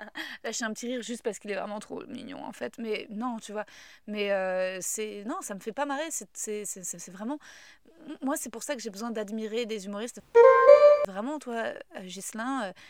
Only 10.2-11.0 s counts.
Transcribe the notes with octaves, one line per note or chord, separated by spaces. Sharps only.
A#4
C5
D5